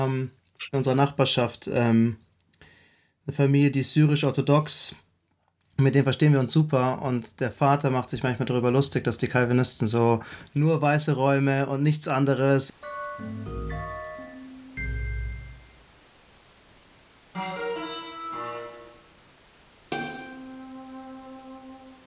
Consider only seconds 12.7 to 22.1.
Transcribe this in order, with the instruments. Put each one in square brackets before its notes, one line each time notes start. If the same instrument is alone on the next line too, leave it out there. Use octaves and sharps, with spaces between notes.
[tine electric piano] D5 C#6 F#6 B6
G#2 F#3 A3 C4
A#1 G2 D#3 F#4 A#4 D#6
D#5 F5 C#6 A6 B6
C4
A#1 G#2 C3 G6 C7
[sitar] F#3
A#4
E4
A#2
[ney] C4 [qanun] G5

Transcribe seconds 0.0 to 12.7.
haben in unserer Nachbarschaft ähm, eine Familie, die ist syrisch-orthodox mit dem verstehen wir uns super und der Vater macht sich manchmal darüber lustig, dass die Calvinisten so nur weiße Räume und nichts anderes